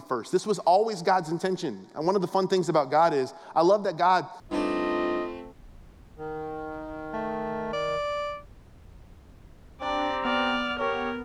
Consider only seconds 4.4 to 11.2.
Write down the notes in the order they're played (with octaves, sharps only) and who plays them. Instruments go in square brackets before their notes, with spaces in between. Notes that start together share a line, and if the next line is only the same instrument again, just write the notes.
[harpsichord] G2 D#4 D5 [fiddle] A3 C4 [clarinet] F4 [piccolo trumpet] D#5
[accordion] D#3
[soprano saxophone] A3
D5
[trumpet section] C4 G4 A#5 [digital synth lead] D4 [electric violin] D5
[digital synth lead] B3 [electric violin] D5 F6
[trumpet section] G4 C#5 [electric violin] A#4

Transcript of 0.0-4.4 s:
first. This was always God's intention. And one of the fun things about God is I love that God,